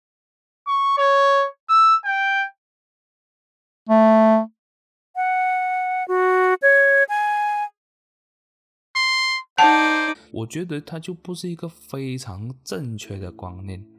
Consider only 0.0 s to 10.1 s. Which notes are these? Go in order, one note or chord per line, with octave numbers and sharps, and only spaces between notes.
C#6
C#5
E6
G5
A3
F#5
F#4
C#5
G#5
C6
D#4 C5 D5 F#5 A5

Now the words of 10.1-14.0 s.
我觉得它就不是一个非常正确的观念。